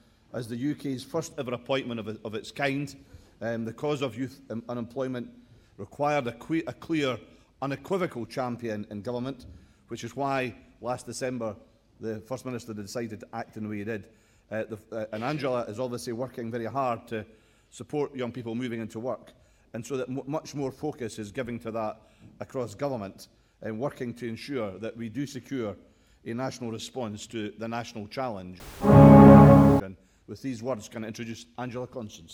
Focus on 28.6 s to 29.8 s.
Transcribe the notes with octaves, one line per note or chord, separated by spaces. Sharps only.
D#2 A2 D3 G#3 C#4